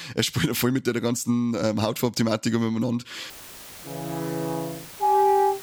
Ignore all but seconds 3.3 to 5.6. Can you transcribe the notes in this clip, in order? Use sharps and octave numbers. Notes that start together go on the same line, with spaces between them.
C#3 E3
G4 G#5